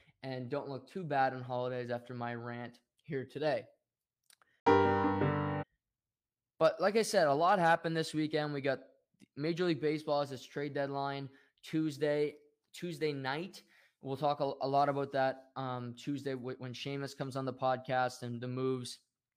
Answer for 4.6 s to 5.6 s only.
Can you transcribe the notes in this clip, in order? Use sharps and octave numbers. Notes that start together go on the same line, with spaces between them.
G2 G4 A#4
G3
G2
D3